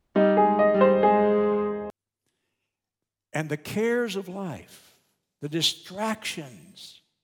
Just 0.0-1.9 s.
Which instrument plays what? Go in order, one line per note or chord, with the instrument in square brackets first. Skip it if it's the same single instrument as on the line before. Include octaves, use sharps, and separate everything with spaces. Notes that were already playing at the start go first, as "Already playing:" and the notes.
[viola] G3 [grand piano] D#4
[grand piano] G#4
[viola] G#3
[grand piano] D#5
[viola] G3
[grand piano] C5
[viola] G#3 [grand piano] G#4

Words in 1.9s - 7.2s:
And the cares of life, the distractions,